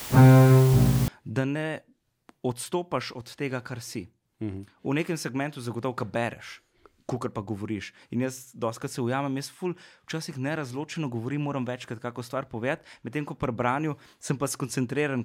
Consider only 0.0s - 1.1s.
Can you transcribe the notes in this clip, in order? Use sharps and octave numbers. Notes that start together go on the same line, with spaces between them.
C3
A#1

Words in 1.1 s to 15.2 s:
da ne odstopaš od tega, kar si. Hmm. V nekem segmentu zagotovo, kaj bereš kar pa govoriš. In jaz, doskrat se ujamem, jaz ful, včasih nerazločeno govorim, moram večkrat kako stvar povedati, medtem ko pri branju sem pa skoncentriran,